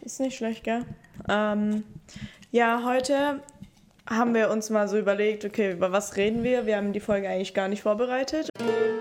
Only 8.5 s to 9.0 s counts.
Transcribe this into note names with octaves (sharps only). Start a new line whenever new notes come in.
G3 A#3 A4 A#4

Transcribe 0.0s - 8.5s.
Ja, ist nicht schlecht, gell? Ähm, ja, heute haben wir uns mal so überlegt, okay, über was reden wir? Wir haben die Folge eigentlich gar nicht vorbereitet.